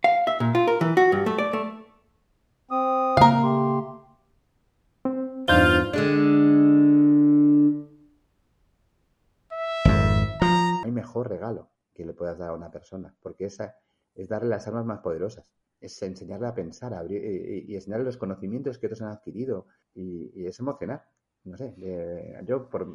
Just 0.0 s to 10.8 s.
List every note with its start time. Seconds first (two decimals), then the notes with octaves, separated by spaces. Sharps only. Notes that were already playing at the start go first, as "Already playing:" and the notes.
0.04 F5
0.27 E5
0.40 A#2
0.55 F4
0.68 A#4
0.81 E3
0.97 F#4
1.12 G2
1.26 A3
1.38 D5
1.53 A3
2.71 C4 D#6
3.17 C#3 A#3 A#4 F5
3.43 A3 G4 C6
5.05 C4
5.48 E2 G2 D4 D#4 F4 C5 G6 G7
5.93 D3 G#3 D4
9.53 E5
9.85 G#1 F2
10.42 F3 A#5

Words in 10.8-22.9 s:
hay mejor regalo que le puedas dar a una persona, porque esa es darle las armas más poderosas, es enseñarle a pensar, abrir, y, enseñarle los conocimientos que otros han adquirido, y, y es emocionar no sé, yo, por,